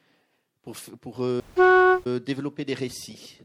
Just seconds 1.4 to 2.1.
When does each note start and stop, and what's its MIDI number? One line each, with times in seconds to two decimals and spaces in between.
1.57 1.92 66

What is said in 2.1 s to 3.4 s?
développer des récits.